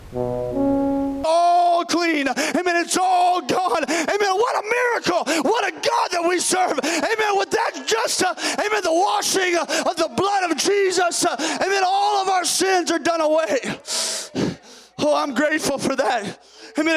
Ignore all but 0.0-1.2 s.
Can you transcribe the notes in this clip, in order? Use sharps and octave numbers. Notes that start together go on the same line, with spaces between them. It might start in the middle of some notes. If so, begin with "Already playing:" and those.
B2
C#4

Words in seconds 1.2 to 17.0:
all clean. Amen, it's all gone. Amen, what a miracle. What a God that we serve. Amen, with that just, uh, amen, the washing of the blood of Jesus, uh, amen, all of our sins are done away. Oh, I'm grateful for that. Amen.